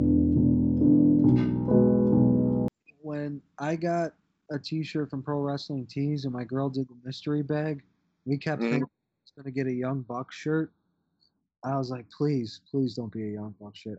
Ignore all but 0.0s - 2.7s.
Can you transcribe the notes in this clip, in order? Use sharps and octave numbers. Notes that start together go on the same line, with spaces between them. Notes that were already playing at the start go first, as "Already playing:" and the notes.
Already playing: E1 E2 D3
E1
E2 D3
B1
B2 G#3 B3
B1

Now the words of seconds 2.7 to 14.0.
when I got a T-shirt from Pro Wrestling Tees and my girl did the mystery bag, we kept Mhm. thinking I was gonna get a Young Bucks shirt. I was like, please, please don't be a Young Bucks shirt.